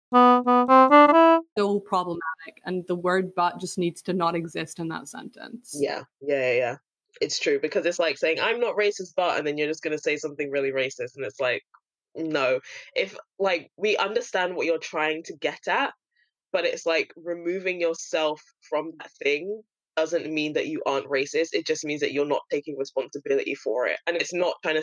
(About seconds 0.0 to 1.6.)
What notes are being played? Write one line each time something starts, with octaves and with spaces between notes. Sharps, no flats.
B3
B3
C4
D4
D4
E4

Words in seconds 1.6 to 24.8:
so problematic. And the word but just needs to not exist in that sentence. Yeah. Yeah. Yeah it's true because it's like saying I'm not racist, but and then you're just going to say something really racist, and it's like no. If like we understand what you're trying to get at, but it's like removing yourself from that thing doesn't mean that you aren't racist. It just means that you're not taking responsibility for it, and it's not trying to